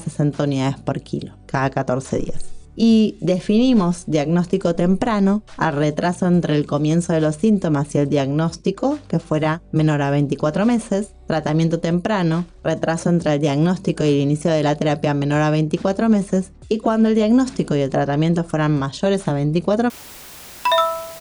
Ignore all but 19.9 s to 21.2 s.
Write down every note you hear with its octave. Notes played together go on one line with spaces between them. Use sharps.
B5
E5
E6